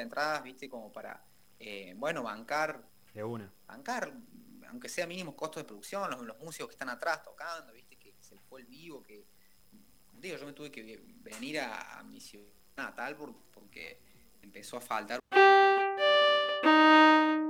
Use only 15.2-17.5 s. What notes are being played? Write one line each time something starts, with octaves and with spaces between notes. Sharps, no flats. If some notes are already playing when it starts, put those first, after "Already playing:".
G4
D5
D#4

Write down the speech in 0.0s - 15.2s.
entradas, ¿viste? Como para, eh, bueno, bancar. De una. Bancar, aunque sea mínimos costos de producción, los, músicos que están atrás tocando, ¿viste? Que se fue el vivo, que... Digo, yo me tuve que venir a, a mi ciudad natal porque empezó a faltar